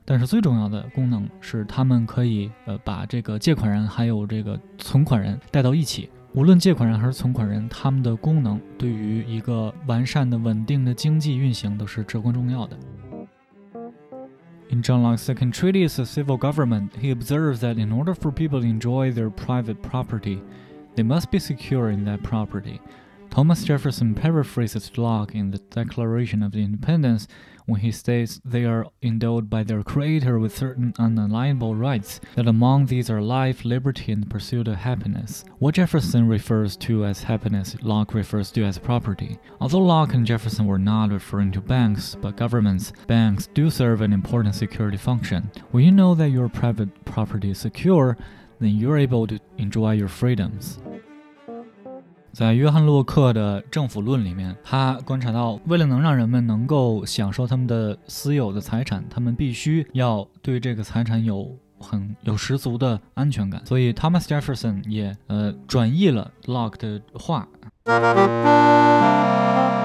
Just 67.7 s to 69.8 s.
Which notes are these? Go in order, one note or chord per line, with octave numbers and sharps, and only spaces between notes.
A#2 A#3 A#4
A#3 A#4
G3 G4
D4
C3 G3 A#3
C4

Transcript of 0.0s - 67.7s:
但是最重要的功能是，他们可以呃把这个借款人还有这个存款人带到一起。无论借款人还是存款人，他们的功能对于一个完善的、稳定的经济运行都是至关重要的。In John Locke's second treatise, of civil government, he observes that in order for people to enjoy their private property, they must be secure in that property. Thomas Jefferson paraphrases Locke in the Declaration of Independence when he states they are endowed by their Creator with certain unalienable rights, that among these are life, liberty, and the pursuit of happiness. What Jefferson refers to as happiness, Locke refers to as property. Although Locke and Jefferson were not referring to banks, but governments, banks do serve an important security function. When you know that your private property is secure, then you're able to enjoy your freedoms. 在约翰洛克的《政府论》里面，他观察到，为了能让人们能够享受他们的私有的财产，他们必须要对这个财产有。很有十足的安全感，所以 Thomas Jefferson 也呃转译了 Locke 的话。